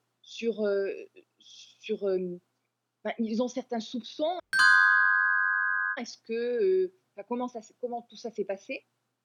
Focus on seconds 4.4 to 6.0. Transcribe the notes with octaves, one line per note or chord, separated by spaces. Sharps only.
G6
C6 D#6 F#6 G#6